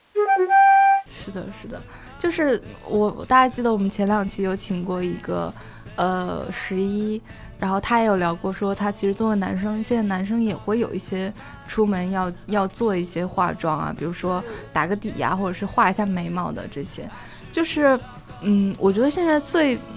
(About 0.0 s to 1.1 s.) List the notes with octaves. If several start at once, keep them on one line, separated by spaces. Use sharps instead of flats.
G#4
G5
F#4
G5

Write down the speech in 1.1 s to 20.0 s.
是的，是的，就是我大家记得我们前两期有请过一个呃十一，然后他也有聊过，说他其实作为男生，现在男生也会有一些出门要要做一些化妆啊，比如说打个底呀，或者是画一下眉毛的这些。就是嗯，我觉得现在最